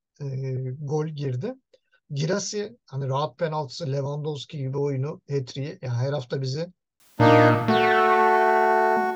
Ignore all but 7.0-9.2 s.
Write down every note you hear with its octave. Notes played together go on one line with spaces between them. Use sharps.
A#2 A#3 D4 D#4
A3 F#4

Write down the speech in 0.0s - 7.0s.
e, gol girdi. Girasi hani rahat penaltısı Lewandowski gibi oyunu hat-trick'i yani her hafta bizi